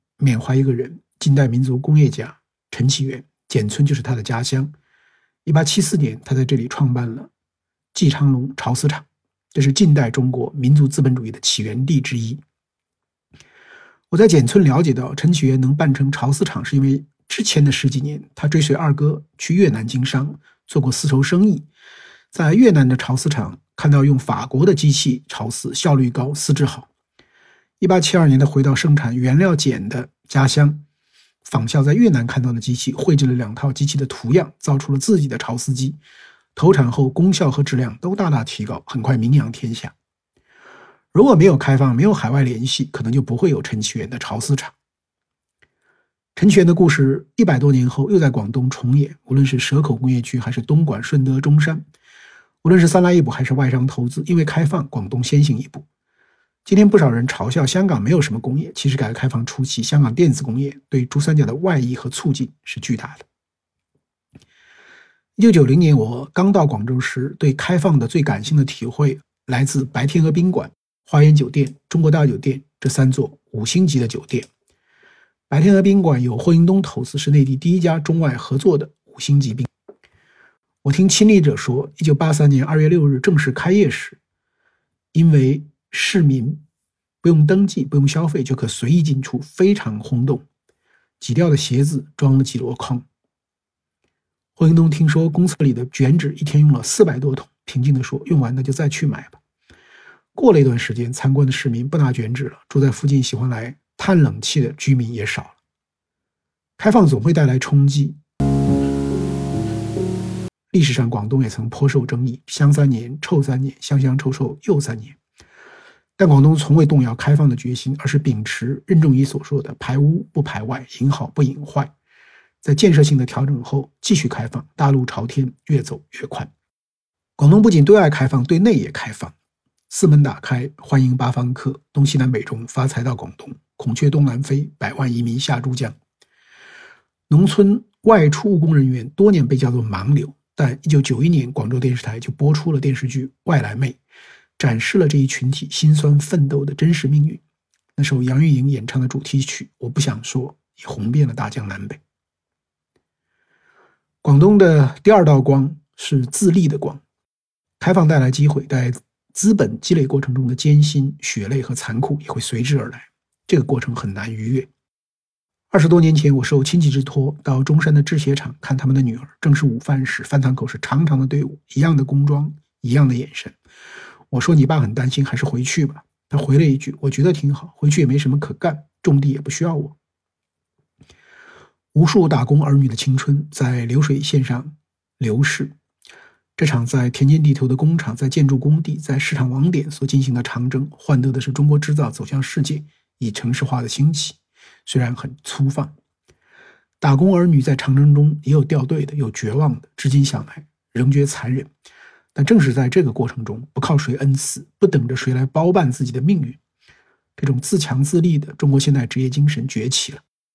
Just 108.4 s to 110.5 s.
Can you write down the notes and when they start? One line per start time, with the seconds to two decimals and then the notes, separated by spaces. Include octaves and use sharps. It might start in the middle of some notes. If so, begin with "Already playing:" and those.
Already playing: C#2 C#3
108.68 C#3
109.11 F#3
109.53 A2
109.96 F#3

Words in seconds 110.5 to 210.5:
历史上，广东也曾颇受争议，香三年、臭三年，香香臭臭又三年。但广东从未动摇开放的决心，而是秉持任仲夷所说的“排污不排外，引好不引坏”。在建设性的调整后，继续开放，大路朝天，越走越宽。广东不仅对外开放，对内也开放，四门打开，欢迎八方客，东西南北中发财到广东，孔雀东南飞，百万移民下珠江。农村外出务工人员多年被叫做盲流。但一九九一年，广州电视台就播出了电视剧《外来妹》，展示了这一群体辛酸奋斗的真实命运。那首杨钰莹演唱的主题曲《我不想说》也红遍了大江南北。广东的第二道光是自立的光，开放带来机会，在资本积累过程中的艰辛、血泪和残酷也会随之而来，这个过程很难逾越。二十多年前，我受亲戚之托到中山的制鞋厂看他们的女儿。正是午饭时，饭堂口是长长的队伍，一样的工装，一样的眼神。我说：“你爸很担心，还是回去吧。”他回了一句：“我觉得挺好，回去也没什么可干，种地也不需要我。”无数打工儿女的青春在流水线上流逝。这场在田间地头的工厂，在建筑工地，在市场网点所进行的长征，换得的是中国制造走向世界，以城市化的兴起。虽然很粗放，打工儿女在长征中也有掉队的，有绝望的。至今想来，仍觉残忍。但正是在这个过程中，不靠谁恩赐，不等着谁来包办自己的命运，这种自强自立的中国现代职业精神崛起了。